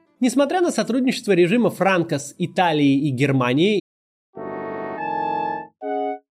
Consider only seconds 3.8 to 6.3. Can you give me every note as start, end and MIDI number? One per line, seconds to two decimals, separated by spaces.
4.36 4.95 31
4.36 4.95 42
4.36 4.95 45
4.36 4.95 57
4.36 4.95 63
4.36 4.95 66
4.98 5.63 41
4.98 5.63 45
4.98 5.63 51
4.98 5.63 80
4.98 5.63 81
5.83 6.12 61
5.83 6.12 68
5.83 6.12 75
5.83 6.12 78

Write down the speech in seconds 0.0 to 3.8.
Несмотря на сотрудничество режима Франка с Италией и Германией